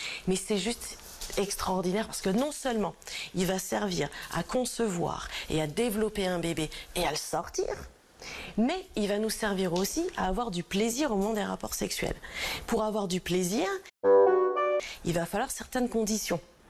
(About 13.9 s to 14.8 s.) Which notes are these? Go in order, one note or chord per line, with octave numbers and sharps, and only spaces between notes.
G2
F#4
D5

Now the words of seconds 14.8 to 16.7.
il va falloir certaines conditions.